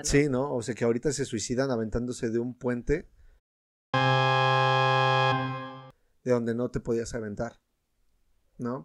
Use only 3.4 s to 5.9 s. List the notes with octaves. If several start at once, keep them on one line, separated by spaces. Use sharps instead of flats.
C3 C5 G#5